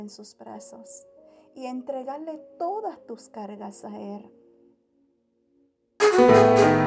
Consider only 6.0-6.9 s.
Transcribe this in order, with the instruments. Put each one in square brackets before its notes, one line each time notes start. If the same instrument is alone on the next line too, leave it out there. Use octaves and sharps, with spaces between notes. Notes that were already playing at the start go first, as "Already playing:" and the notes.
[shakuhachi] G#4
F#4
[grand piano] B3
A2 A3
[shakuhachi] G#4
G#4
[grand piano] D#3